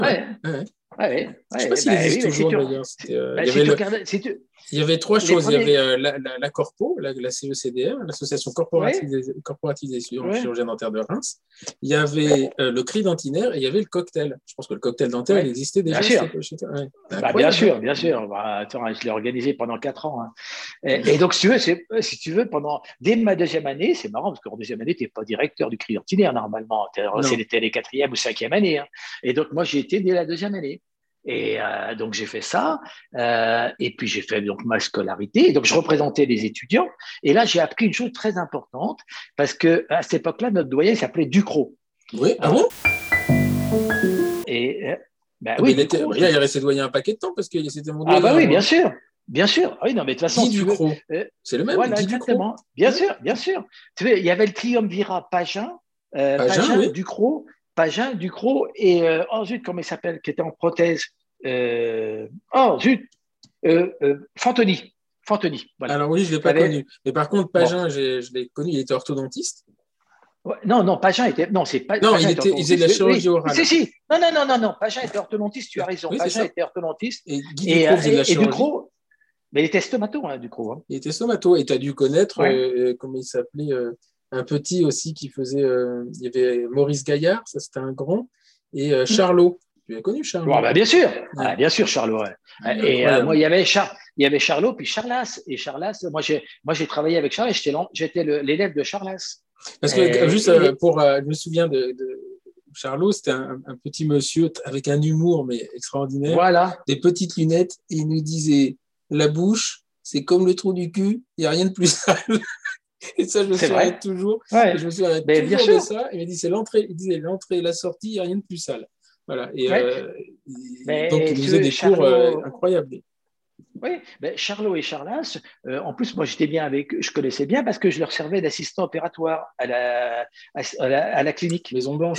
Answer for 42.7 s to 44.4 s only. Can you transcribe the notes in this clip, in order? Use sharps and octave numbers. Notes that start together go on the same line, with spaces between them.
D7
B6
G1
A3
G#6
F#3
F4